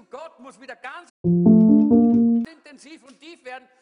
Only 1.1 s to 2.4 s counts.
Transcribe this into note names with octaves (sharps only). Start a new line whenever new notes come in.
F3
A3
D4
A#3
A#3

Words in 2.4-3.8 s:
intensiv und tief werden,